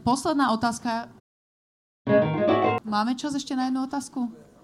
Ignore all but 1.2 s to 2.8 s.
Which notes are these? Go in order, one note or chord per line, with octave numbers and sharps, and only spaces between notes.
C#3 G#3
D#3
G#3 F4
E4 F#4 G#4 C#5 D5
A#4 C5 F#5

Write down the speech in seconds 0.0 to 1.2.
Posledná otázka.